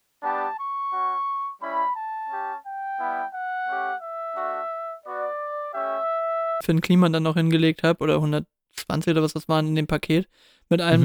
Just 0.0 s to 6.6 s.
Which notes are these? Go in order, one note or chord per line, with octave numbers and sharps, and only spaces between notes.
G3 B3 D4 G4 A5
C#6
C#4 F#4
G3 C#4 E4 B5
A5
C#4 G4
G5
G3 B3 E4
F#5
A3 C#4 G4
E5
A3 D4 F#4
B3 F#4 D5
A3 C#4 G4 E5